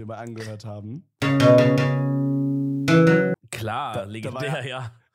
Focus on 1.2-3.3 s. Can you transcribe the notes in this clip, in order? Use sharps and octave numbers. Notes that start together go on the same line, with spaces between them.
C#3
B2
C#3
C#3
E3
F#3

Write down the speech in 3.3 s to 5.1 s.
Klar, da, legendär, da ja, ja.